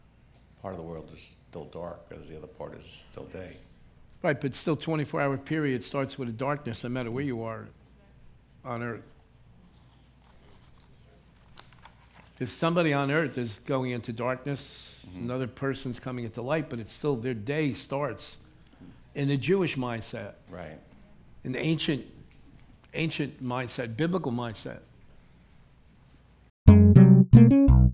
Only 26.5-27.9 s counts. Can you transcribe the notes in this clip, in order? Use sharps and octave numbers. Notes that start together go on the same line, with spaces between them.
F#2 G#3
C3 F#3 G3
B2 A3 A#3
C#4
B1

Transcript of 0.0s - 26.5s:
part of the world is still dark as the other part is still day. Right, but still 24 hour period starts with a darkness no matter where you are on earth. There's somebody on earth is going into darkness, mm-hmm. another person's coming into light, but it's still their day starts in the Jewish mindset, Right. in the ancient, ancient mindset, biblical mindset.